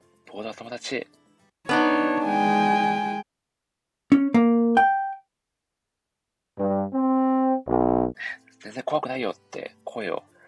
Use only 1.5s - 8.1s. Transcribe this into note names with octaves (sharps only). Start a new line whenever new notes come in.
B3 D4 D#4 C#5
G#3 G5 G#5
C#4
A#3
G5
G2
C4
B1